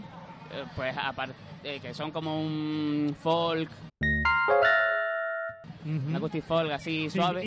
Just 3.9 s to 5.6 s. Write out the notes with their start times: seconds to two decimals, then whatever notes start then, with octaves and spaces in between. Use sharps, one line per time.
4.01 D2 A#6
4.25 A#5 C6 F6 C7
4.48 G#4 C5 C#5 F5
4.62 E5 F6 F#6 A6 A#6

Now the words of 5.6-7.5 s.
Ujú. un acoustic folk así Sí, suave.